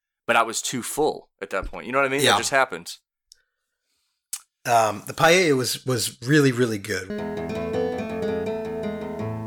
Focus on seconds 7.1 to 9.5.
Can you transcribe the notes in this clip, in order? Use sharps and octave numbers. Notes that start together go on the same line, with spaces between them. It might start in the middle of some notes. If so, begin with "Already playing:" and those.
Already playing: G#3
E2
E2
A3
E2
F2 B3
F2
A3
F2
G#3
F2
E2 A3
E2
G#3
E2
A2